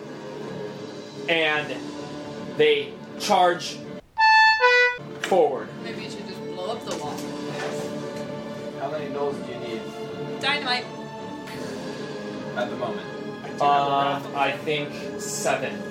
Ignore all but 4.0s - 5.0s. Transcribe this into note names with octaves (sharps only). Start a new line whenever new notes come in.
A5
B4